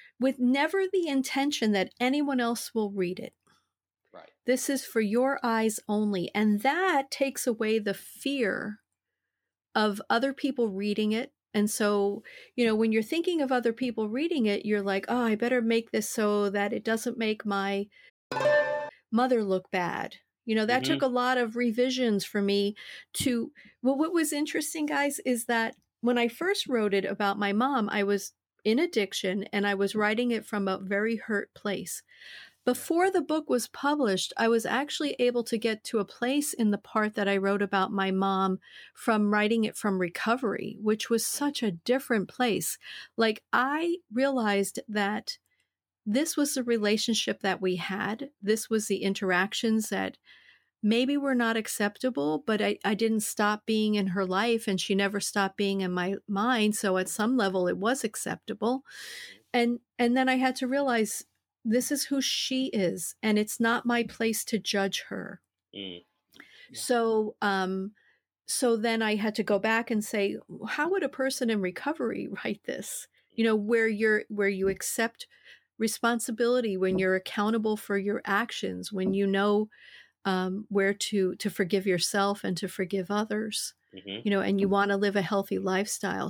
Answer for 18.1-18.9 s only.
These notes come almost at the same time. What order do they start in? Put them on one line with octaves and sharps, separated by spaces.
B4 A5 C5 D5